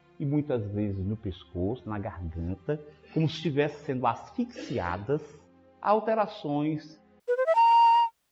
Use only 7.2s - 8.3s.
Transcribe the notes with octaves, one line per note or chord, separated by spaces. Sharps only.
B4
C5
E5
A#5